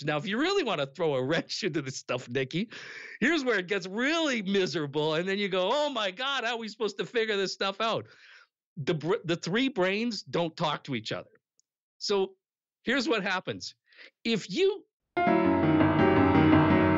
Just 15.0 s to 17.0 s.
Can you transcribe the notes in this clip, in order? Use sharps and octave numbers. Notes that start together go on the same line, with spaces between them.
F4
F#3 E4
F#2
D#3
G1
F#3 G4
F#2
D#3
G1
F#3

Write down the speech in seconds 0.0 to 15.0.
Now, if you really want to throw a wrench into this stuff, Nicky, here's where it gets really miserable. And then you go, oh my God, how are we supposed to figure this stuff out? The the three brains don't talk to each other. So here's what happens. If you